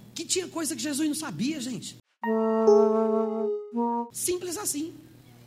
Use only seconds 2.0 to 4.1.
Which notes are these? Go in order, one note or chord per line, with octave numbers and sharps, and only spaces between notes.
A3 A#5
G#4
A#3